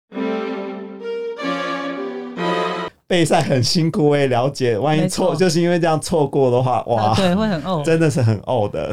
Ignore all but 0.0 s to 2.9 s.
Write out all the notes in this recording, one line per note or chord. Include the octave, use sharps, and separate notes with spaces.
G3 A3 C4 A4
A#4
F3 C#4 C#5 D5
B3 G4
F3 F#3 E4 A4 D#5 B5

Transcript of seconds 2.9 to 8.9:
备赛很辛苦，我也了解。万一错错，就是因为这样错过的话，哇啊，对会很呕，真的是很呕的。